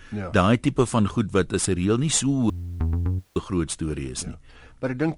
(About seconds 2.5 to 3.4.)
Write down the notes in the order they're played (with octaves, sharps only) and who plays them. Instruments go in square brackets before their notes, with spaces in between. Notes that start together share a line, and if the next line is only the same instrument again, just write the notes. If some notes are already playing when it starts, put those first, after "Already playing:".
Already playing: [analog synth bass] F2
E2
F2
F#2